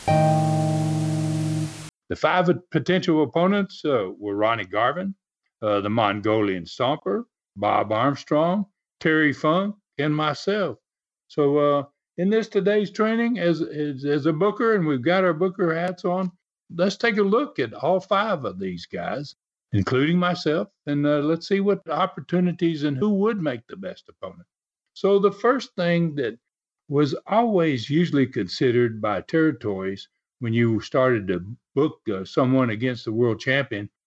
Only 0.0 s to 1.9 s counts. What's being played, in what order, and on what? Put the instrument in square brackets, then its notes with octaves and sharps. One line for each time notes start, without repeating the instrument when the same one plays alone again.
[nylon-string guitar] A2 D#3 D#5 G5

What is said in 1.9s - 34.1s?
The five potential opponents uh, were Ronnie Garvin, uh, the Mongolian Stomper, Bob Armstrong, Terry Funk, and myself. So uh, in this today's training, as, as as a booker, and we've got our booker hats on, let's take a look at all five of these guys including myself, and uh, let's see what opportunities and who would make the best opponent. So, the first thing that was always usually considered by territories when you started to book uh, someone against the world champion